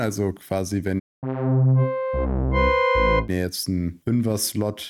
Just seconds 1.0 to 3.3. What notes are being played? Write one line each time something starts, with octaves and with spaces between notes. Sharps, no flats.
C3
C5
C2
B4 C5 C6
A1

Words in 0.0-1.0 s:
Also quasi, wenn